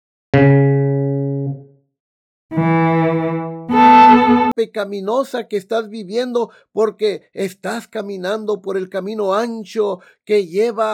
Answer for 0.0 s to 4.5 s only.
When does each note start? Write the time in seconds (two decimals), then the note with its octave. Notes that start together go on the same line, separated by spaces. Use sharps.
0.34 C#3
2.54 E3
3.70 B3 A4